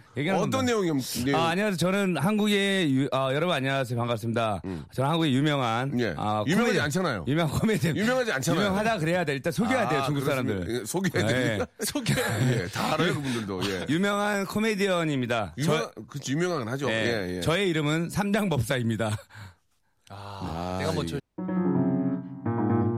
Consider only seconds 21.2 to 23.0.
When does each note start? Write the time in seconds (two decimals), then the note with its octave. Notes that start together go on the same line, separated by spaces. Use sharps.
21.38 F#3
21.48 F#3
21.56 F3
21.65 C#3
21.75 C3
22.46 A#2
22.58 G#2
22.70 A#2
22.81 A#2